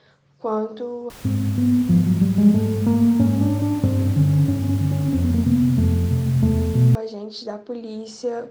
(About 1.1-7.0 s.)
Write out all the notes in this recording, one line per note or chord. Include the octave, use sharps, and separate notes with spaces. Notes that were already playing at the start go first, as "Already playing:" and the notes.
G#2 C4
B3
G#2 F3
F#3
G3
G#3
G#2 A3
A#3
G#2 C#4
D4
D4
G2 C4
D3 C#4
G2 C#4
C4
C#4
D3
C#4
F2 C4
B3
A#3
C3 B3
F2 A3
C3
E2 A3
B2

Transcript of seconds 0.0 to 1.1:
quando